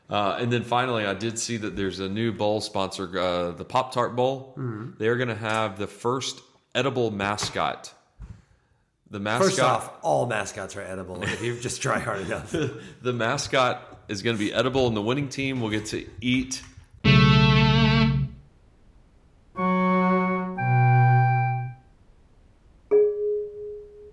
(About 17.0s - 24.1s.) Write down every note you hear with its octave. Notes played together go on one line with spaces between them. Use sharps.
B1 C#3 A3
F#3 C#6
B2 G5
G#4 D5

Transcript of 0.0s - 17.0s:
Uh, and then finally, I did see that there's a new bowl sponsor, uh, the Pop Tart Bowl. Mm-hmm. They're going to have the first edible mascot. The mascot. First off, all mascots are edible if you just try hard enough. the mascot is going to be edible, and the winning team will get to eat